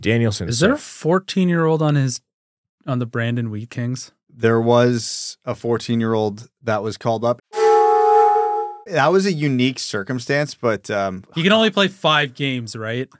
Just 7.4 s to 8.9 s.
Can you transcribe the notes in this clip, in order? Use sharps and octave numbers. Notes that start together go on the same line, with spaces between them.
F#4 G#4 A4 G#5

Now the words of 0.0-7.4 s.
Danielson. Is So- there a 14 year old on his on the Brandon Wheat Kings? There was a 14 year old that was called up.